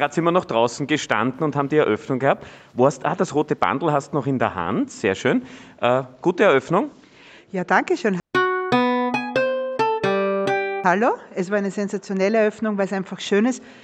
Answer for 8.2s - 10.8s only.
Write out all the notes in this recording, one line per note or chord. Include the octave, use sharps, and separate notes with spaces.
F#4
B3
G#5
C5
A4
G3
G4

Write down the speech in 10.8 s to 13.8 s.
Hallo. Es war eine sensationelle Eröffnung, weil es einfach schön ist,